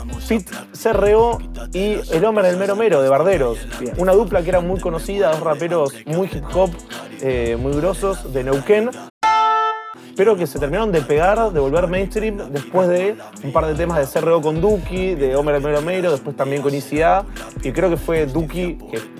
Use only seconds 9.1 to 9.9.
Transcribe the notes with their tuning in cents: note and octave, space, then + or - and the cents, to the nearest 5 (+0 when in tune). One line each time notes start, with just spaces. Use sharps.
A4 +0 F5 +20